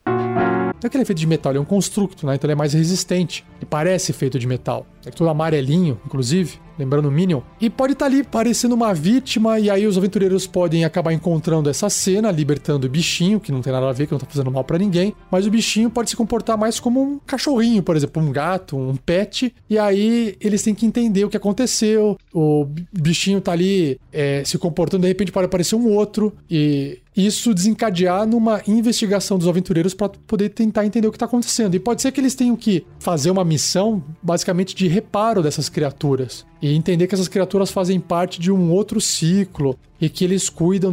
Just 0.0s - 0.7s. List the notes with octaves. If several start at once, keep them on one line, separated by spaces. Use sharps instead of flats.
A#2 F#4
F#3 A#3 C#4 F4 F#4